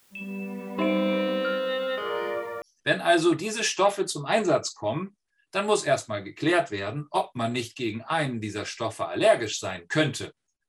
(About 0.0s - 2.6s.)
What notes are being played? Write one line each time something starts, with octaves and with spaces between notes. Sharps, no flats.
G3 B3 E7
C4 D#4 E5 D7
F6
G#3 F4 A#4 D5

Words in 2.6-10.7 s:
Wenn also diese Stoffe zum Einsatz kommen, dann muss erstmal geklärt werden, ob man nicht gegen einen dieser Stoffe allergisch sein könnte.